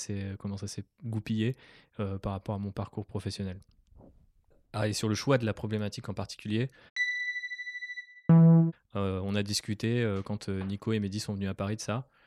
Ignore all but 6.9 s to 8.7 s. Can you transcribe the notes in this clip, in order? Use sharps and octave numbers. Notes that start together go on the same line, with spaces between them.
B6
E3